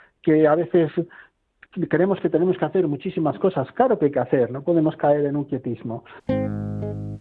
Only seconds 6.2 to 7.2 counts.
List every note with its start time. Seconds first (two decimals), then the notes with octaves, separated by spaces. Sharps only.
6.29 G#1 G#2 C4
6.82 G#3